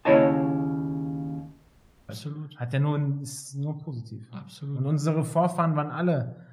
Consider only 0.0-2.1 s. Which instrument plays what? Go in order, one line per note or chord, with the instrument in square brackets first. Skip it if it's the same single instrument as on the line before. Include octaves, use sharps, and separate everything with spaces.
[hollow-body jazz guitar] D#2 C#3 E4 C#5 D#5 A5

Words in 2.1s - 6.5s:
Absolut. Hat ja nur, ist nur positiv. Absolut. Und unsere Vorfahren waren alle